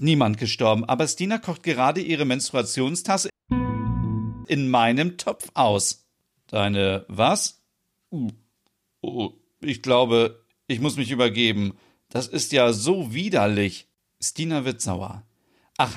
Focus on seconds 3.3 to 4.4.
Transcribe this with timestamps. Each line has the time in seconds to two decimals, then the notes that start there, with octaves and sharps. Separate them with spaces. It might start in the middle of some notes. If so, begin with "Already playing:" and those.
3.51 A#1 B3
3.68 A2
3.87 A#1
4.03 A2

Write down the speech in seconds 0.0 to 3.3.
niemand gestorben, aber Stina kocht gerade ihre Menstruationstasse